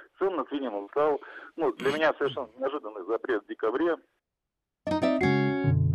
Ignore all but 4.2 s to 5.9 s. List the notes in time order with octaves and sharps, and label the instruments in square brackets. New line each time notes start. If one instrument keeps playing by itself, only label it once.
[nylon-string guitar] D4 D#4 [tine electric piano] D#5
[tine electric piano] C4 [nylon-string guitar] D#4 D5 E5
[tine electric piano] C#3 G#3 C7 [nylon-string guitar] C#4 F#4
[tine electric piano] F#2 B2 D3